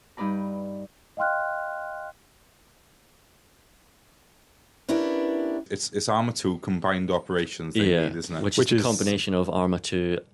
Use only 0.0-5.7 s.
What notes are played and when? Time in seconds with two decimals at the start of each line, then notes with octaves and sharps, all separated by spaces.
0.17 G2 D#4 B4 D5 A#5
1.17 D#5 F5 G5 C6 F6 F#6
4.89 B3 C#4 D4 E4 G4 A#4